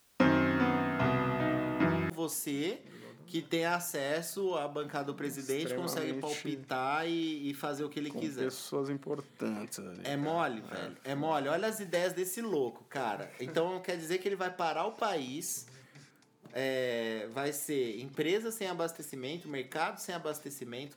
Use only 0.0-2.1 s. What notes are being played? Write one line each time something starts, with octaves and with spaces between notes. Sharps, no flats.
F#2 D#3 C4
B3
C2 B2
D#4
F#2 E3